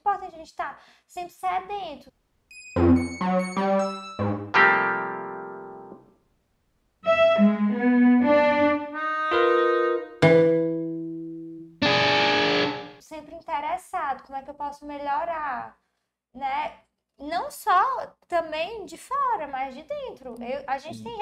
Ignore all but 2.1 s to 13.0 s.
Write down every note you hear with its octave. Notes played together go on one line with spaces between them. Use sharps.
D#7
F2
C#7
F#3
C#7
G3
E6
G#2
C3 F3 G3 A3 A#3 G4
E5
G#3
B3
D4
D#4
F4 A#4 B4
E3
D4 G#4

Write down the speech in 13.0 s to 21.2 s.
sempre interessado, como é que eu posso melhorar, né? Não só também de fora, mas de dentro. Eu- a gente tem